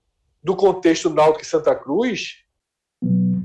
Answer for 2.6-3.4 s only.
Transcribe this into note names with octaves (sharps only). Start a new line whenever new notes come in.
B2 F#3 B3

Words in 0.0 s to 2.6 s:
do contexto Náutico e Santa Cruz